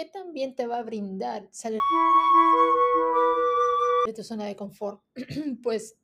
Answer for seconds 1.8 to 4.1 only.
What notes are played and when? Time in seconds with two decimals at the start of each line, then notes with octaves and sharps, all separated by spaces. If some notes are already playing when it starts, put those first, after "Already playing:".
Already playing: C#6
1.89 E4
2.10 E4
2.30 E4
2.52 B4
2.72 B4
2.93 E4
3.13 B4 D6
3.34 B4
3.55 B4
3.76 B4